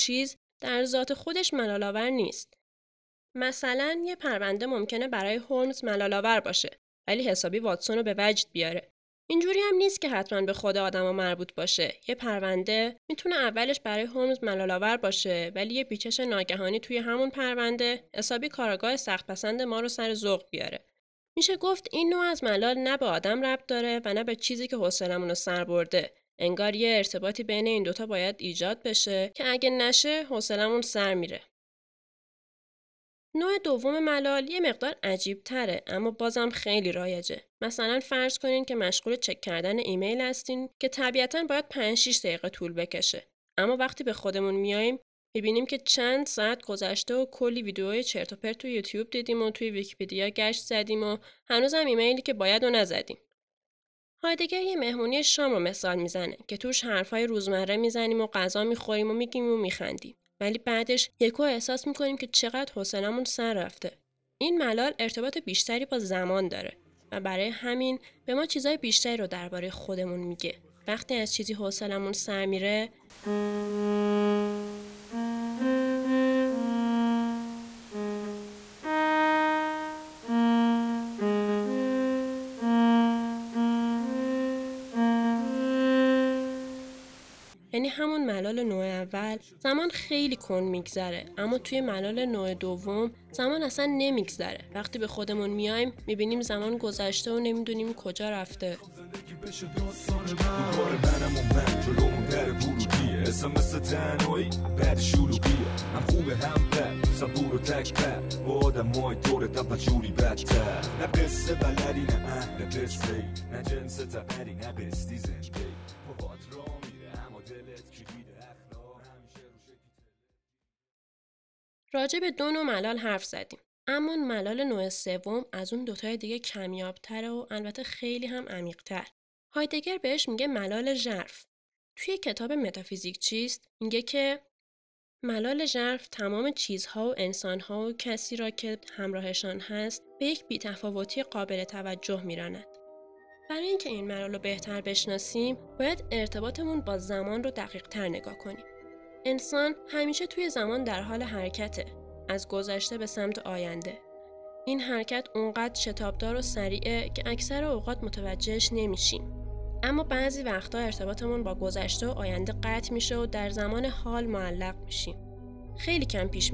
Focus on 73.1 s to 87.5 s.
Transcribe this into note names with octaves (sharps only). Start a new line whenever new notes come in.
G#3
G#3
A#3
C4
C4
A#3
G#3
D#4
A#3
G#3
C4
A#3
A#3
C4
A#3
C4